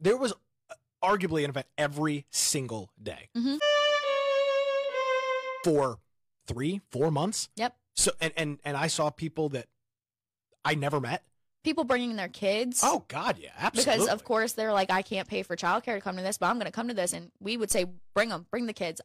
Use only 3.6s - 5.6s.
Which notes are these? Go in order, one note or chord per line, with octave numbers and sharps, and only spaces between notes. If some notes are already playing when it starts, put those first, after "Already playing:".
Already playing: D5
C#5
C5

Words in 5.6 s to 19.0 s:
for three, four months. Yep. So and and and I saw people that I never met. People bringing their kids. Oh God, yeah, absolutely. Because of course they're like, I can't pay for childcare to come to this, but I'm going to come to this, and we would say, bring them, bring the kids.